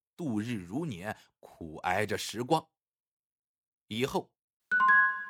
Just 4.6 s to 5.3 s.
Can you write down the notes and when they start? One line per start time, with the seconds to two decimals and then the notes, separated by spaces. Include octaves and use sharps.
4.72 F#6
4.80 C6
4.88 G#6